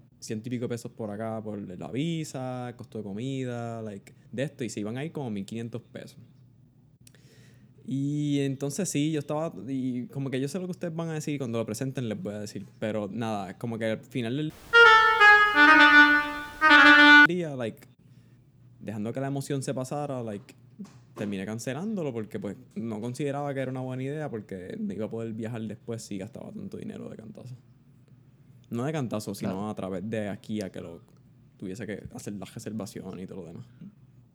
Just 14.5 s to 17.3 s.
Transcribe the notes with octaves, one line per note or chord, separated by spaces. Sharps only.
A#4
A4
G#4
D4
D#4
D4
D4
D#4
D4
C#4
D4
D4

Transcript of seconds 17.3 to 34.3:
día, like, dejando que la emoción se pasara, like, terminé cancelándolo porque pues no consideraba que era una buena idea porque no iba a poder viajar después si gastaba tanto dinero de cantazo. No de cantazo, sino Claro. a través de aquí a que lo tuviese que hacer la reservación y todo lo demás.